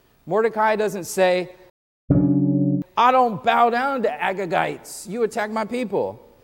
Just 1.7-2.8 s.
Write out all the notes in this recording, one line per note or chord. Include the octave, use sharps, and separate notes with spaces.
C#3 F#3 C#4 D4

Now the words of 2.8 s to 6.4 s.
I don't bow down to Agagites. You attack my people.